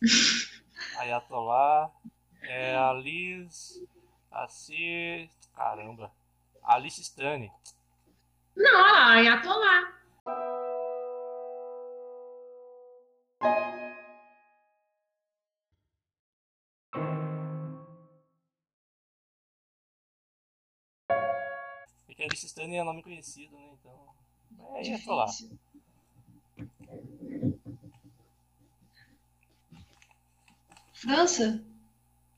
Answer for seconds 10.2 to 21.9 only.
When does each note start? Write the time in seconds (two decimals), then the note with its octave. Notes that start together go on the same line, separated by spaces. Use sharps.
10.26 B3 E5 G5
13.41 D#5 G#5 C6
16.93 D#3 E3 C4 C5 C#6 E6
21.10 C#5 F5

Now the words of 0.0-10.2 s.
Ayatolá. É a Liz. A C. Caramba. Alice Stane. Não, Ayatolá.